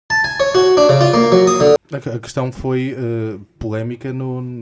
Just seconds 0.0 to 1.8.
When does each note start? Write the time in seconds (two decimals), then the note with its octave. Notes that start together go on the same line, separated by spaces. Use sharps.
0.10 A5
0.24 G#5
0.40 C#5
0.55 F#4
0.77 D4
0.89 C#3
1.01 F4
1.14 A#3
1.32 F#3
1.47 D#6
1.60 D3